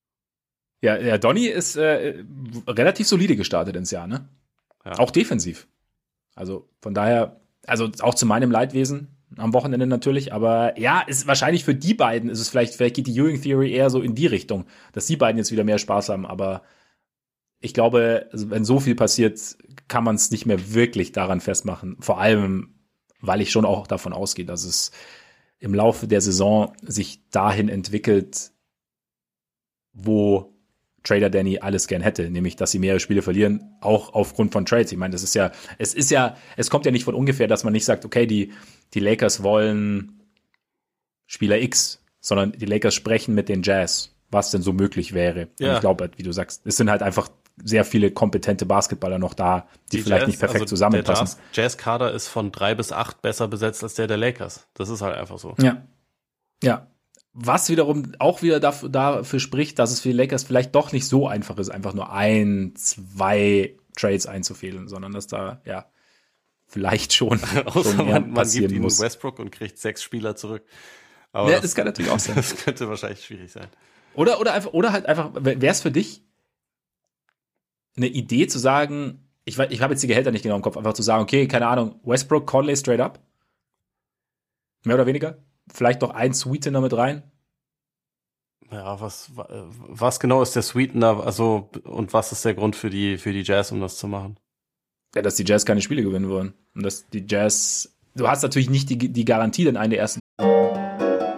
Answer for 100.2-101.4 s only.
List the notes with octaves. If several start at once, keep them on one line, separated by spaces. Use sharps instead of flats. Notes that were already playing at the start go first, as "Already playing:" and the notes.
G3 A#4 C#5 D5 F5
D5
G3
C#4 E4 F#4 A#4 B4
E5 F#5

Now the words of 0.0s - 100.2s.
Ja, ja Donny ist äh, relativ solide gestartet ins Jahr, ne? Ja. Auch defensiv. Also von daher, also auch zu meinem Leidwesen am Wochenende natürlich, aber ja, ist wahrscheinlich für die beiden ist es vielleicht, vielleicht geht die Ewing Theory eher so in die Richtung, dass die beiden jetzt wieder mehr Spaß haben, aber ich glaube, also wenn so viel passiert, kann man es nicht mehr wirklich daran festmachen. Vor allem, weil ich schon auch davon ausgehe, dass es im Laufe der Saison sich dahin entwickelt, wo Trader Danny alles gern hätte, nämlich dass sie mehrere Spiele verlieren, auch aufgrund von Trades. Ich meine, das ist ja, es ist ja, es kommt ja nicht von ungefähr, dass man nicht sagt, okay, die, die Lakers wollen Spieler X, sondern die Lakers sprechen mit den Jazz, was denn so möglich wäre. Ja. Und ich glaube, wie du sagst, es sind halt einfach sehr viele kompetente Basketballer noch da, die, die vielleicht Jazz, nicht perfekt also zusammenpassen. Der Jazz-Kader ist von drei bis acht besser besetzt als der der Lakers. Das ist halt einfach so. Ja. Ja. Was wiederum auch wieder dafür, dafür spricht, dass es für die Lakers vielleicht doch nicht so einfach ist, einfach nur ein, zwei Trades einzufehlen, sondern dass da, ja, vielleicht schon. Außer schon man, man gibt ihnen. Westbrook und kriegt sechs Spieler zurück. Aber ja, das, das kann natürlich auch sein. Das könnte wahrscheinlich schwierig sein. Oder, oder einfach, oder halt einfach, wäre es für dich eine Idee zu sagen, ich, ich habe jetzt die Gehälter nicht genau im Kopf, einfach zu sagen, okay, keine Ahnung, Westbrook, Conley straight up. Mehr oder weniger. Vielleicht noch ein Sweetener mit rein. Ja, was, was genau ist der Sweetener, also, und was ist der Grund für die, für die Jazz, um das zu machen? Ja, dass die Jazz keine Spiele gewinnen wollen. Und dass die Jazz, du hast natürlich nicht die, die Garantie, dann einen der ersten